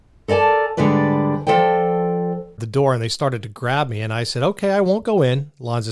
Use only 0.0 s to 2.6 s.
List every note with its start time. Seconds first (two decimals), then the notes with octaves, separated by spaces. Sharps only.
0.28 A4 A#4 D5 G#5 A5
0.77 G#2 D3 G3 G#3 B4 D5
1.47 F3 A4 C5 D5 G5